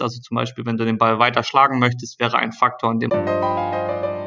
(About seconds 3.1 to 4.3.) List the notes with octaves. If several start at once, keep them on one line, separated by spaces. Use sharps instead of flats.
G2 F3 D5
C5 D#5
G5 B5
F5 G#5
C5 D#5
D5
D5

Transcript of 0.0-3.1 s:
Also zum Beispiel, wenn du den Ball weiter schlagen möchtest, wäre ein Faktor, an dem